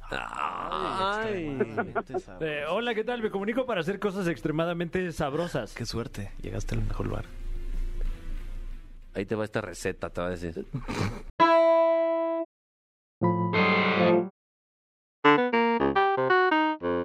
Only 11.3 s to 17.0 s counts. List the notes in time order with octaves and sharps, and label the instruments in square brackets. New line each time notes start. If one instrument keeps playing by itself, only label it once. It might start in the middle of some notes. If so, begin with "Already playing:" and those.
[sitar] E4
[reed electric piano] A2 F3 B5
[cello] F#3 G3 [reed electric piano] A4 [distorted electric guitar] C5 D#5
[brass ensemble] A2 F3
[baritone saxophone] D3
B3
A#3
C#2
G4
C3
F#4
D#4
F2